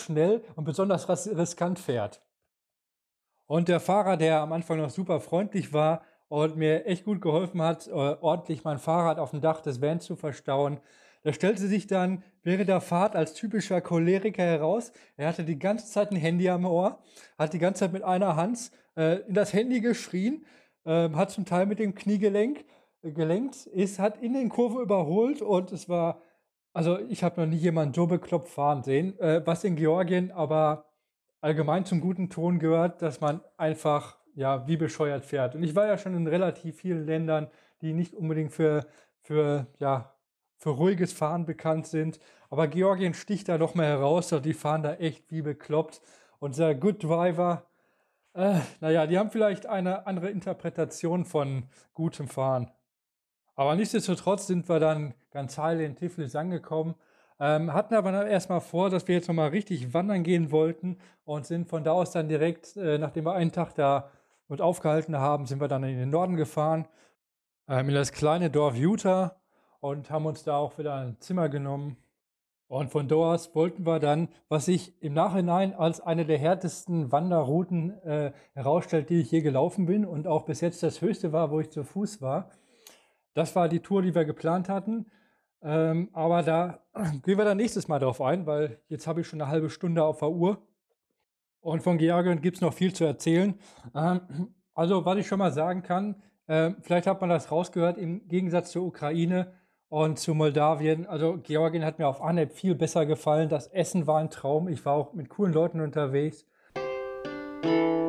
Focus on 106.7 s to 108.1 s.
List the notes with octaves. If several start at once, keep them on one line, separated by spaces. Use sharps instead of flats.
G4 C5
D4
E3 A4 B5